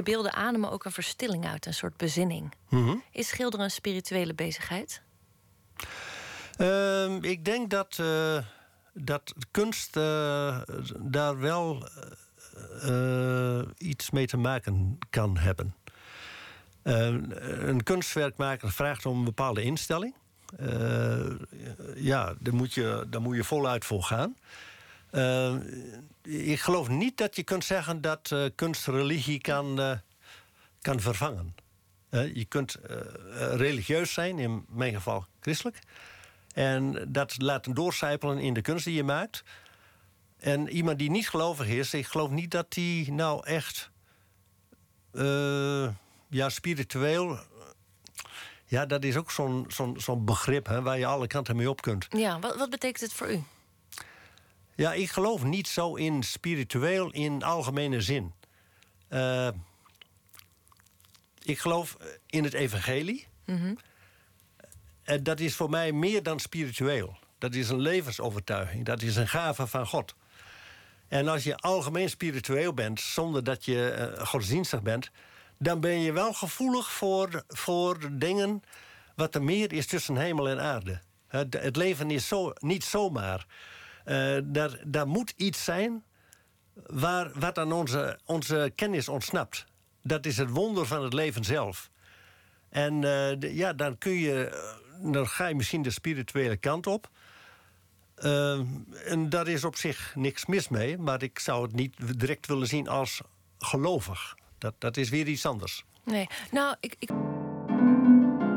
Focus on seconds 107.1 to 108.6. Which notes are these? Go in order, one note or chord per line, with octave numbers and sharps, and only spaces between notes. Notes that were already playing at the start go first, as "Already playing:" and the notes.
Already playing: E2 D3 F3 G#3 D4
E2 D3 F3 G#3 D4
B3
C4
B3
D4
F3 G#3 F4